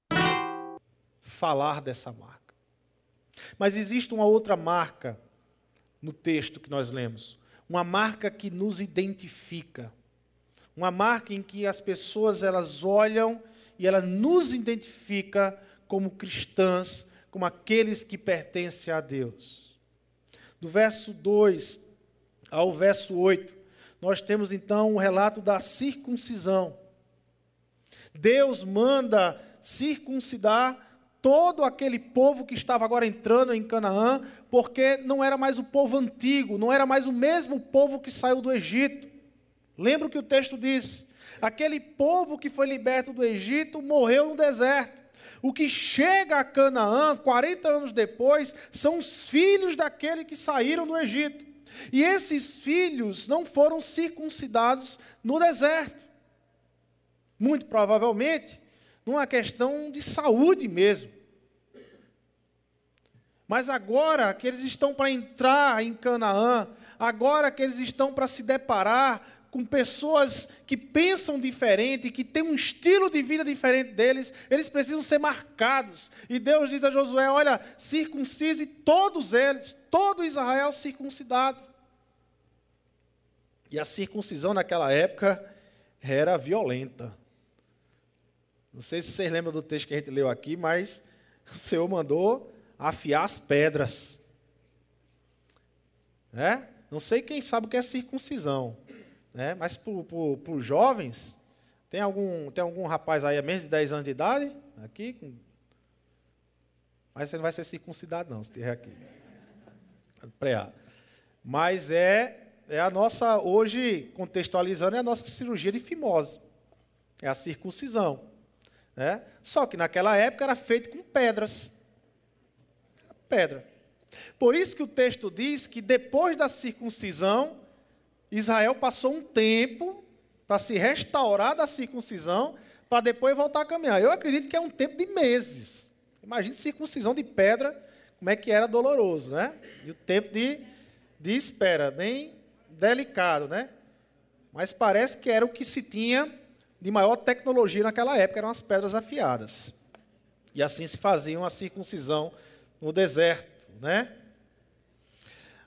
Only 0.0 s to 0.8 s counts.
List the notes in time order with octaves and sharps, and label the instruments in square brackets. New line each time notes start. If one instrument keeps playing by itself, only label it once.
[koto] E4
F#4
G4
C5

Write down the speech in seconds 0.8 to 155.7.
Falar dessa marca. Mas existe uma outra marca no texto que nós lemos. Uma marca que nos identifica. Uma marca em que as pessoas elas olham e ela nos identifica como cristãs, como aqueles que pertencem a Deus. Do verso 2 ao verso 8, nós temos então o um relato da circuncisão. Deus manda circuncidar todo aquele povo que estava agora entrando em Canaã, porque não era mais o povo antigo, não era mais o mesmo povo que saiu do Egito. Lembra o que o texto diz? Aquele povo que foi liberto do Egito morreu no deserto. O que chega a Canaã, 40 anos depois, são os filhos daquele que saíram do Egito. E esses filhos não foram circuncidados no deserto. Muito provavelmente, numa questão de saúde mesmo. Mas agora que eles estão para entrar em Canaã, agora que eles estão para se deparar com pessoas que pensam diferente, que têm um estilo de vida diferente deles, eles precisam ser marcados. E Deus diz a Josué: Olha, circuncise todos eles, todo Israel circuncidado. E a circuncisão naquela época era violenta. Não sei se vocês lembram do texto que a gente leu aqui, mas o Senhor mandou afiar as pedras. É? Não sei quem sabe o que é circuncisão. Né? Mas para os jovens, tem algum, tem algum rapaz aí a menos de 10 anos de idade? Aqui? Com... Mas você não vai ser circuncidado, não, se estiver aqui. Preá. Mas é, é a nossa, hoje, contextualizando, é a nossa cirurgia de fimose. É a circuncisão. Né? Só que naquela época era feito com pedras. Pedra. Por isso que o texto diz que depois da circuncisão, Israel passou um tempo para se restaurar da circuncisão, para depois voltar a caminhar. Eu acredito que é um tempo de meses. Imagine circuncisão de pedra, como é que era doloroso, né? E o tempo de, de espera, bem delicado, né? Mas parece que era o que se tinha de maior tecnologia naquela época, eram as pedras afiadas. E assim se fazia uma circuncisão no deserto, né?